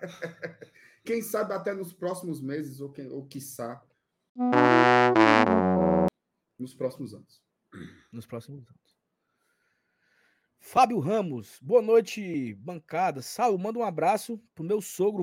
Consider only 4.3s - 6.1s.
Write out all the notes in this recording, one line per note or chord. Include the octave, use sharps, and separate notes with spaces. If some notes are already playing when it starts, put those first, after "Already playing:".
B3
B2 D4
E4
F#4
A2 E4
D4
B3
F#2 A3
F#3
E2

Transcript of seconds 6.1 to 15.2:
nos próximos anos. Nos próximos anos. Fábio Ramos, boa noite, bancada. Saulo, manda um abraço pro meu sogro